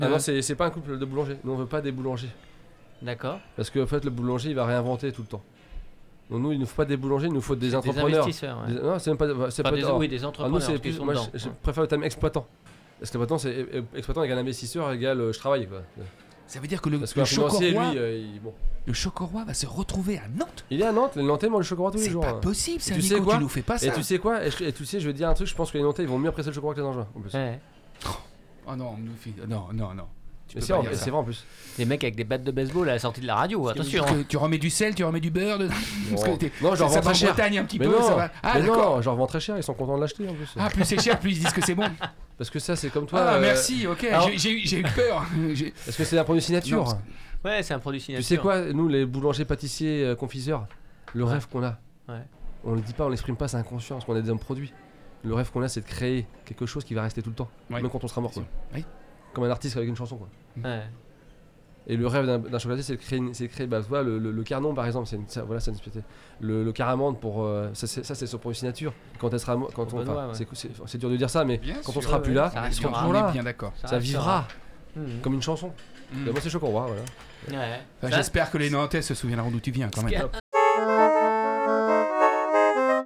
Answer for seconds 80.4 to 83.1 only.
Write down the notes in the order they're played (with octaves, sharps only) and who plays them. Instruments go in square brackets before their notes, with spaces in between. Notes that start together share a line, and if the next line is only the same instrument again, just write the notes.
[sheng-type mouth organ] G#4 A4 C#5
A3
C5
D#4 A4
A4
A3
C#4
A3
D#4 C5
F#4
A4 C#5
D#4
G#4 C5
C4 C5
D#5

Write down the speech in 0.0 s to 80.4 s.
Ah non, c'est c'est pas un couple de boulangers. Nous on veut pas des boulangers. D'accord. Parce qu'en fait, le boulanger, il va réinventer tout le temps. Donc nous, il nous faut pas des boulangers, il nous faut des Des entrepreneurs. investisseurs. ouais. Des- non, c'est même pas. C'est Enfin, pas des, oui, des Alors, entrepreneurs. nous, c'est parce qu'ils plus. sont Moi, je, je préfère le terme exploitant. Exploitant, c'est e- e- exploitant égale investisseur égale euh, je travaille. Quoi. Ça veut dire que le, Parce que le un financier, Chocoroi, lui, euh, il, bon. le Chocoroi va se retrouver à Nantes. il est à Nantes, les Nantais mangent le chocolat tous les C'est jours. pas hein. possible, ça, tu sais quoi Tu nous fais pas ça. Et tu sais quoi et, je- et tu sais, je vais te dire un truc, je pense que les Nantais, ils vont mieux apprécier le chocolat que les Angevins. En plus. Ouais. Oh non, on nous fait- non, non, non. C'est vrai, c'est en plus. Des mecs avec des battes de baseball à la sortie de la radio, attention. Tu, hein. tu remets du sel, tu remets du beurre dedans. Parce que Non. t'es- Non, je ça, leur ça vends va très cher. Bretagne un petit Mais peu, non, ça va. Ah, mais non, je leur vends très cher, ils sont contents de l'acheter en plus. Ah, plus c'est cher, plus ils disent que c'est bon. Parce que ça, c'est comme toi. Ah, euh, merci, ok. alors- J'ai- eu- peur. Parce que c'est un produit signature. Non, Ouais, c'est un produit Tu signature. sais quoi, nous les boulangers, pâtissiers, euh, confiseurs, le rêve qu'on a, Ouais. on le dit pas, on l'exprime pas, c'est inconscient, parce qu'on est des hommes produits. Le rêve qu'on a, c'est de créer quelque chose qui va rester tout le temps, Ouais. même quand on sera mort. Quoi. Oui. Comme un artiste avec une chanson. Quoi. Ouais. Et le rêve d'un- chocolatier, c'est de créer, une- c'est de créer bah, vois, le, le, le carnon par exemple, c'est une, ça- voilà, c'est une spécialité. Le, le caramande pour. euh, ça, c'est, ça, son produit signature. Quand elle sera quand on, enfin, ouais. c'est, dur de dire ça, mais Bien quand sûr, on sera ouais, plus ouais, là, ça seront Ah, toujours on là. bien d'accord. Ça restera. vivra comme une chanson. Mm. Moi, c'est chocolat, voilà. Ouais. Enfin, J'espère que les Nantais se souviendront d'où tu viens quand Ce qui est même.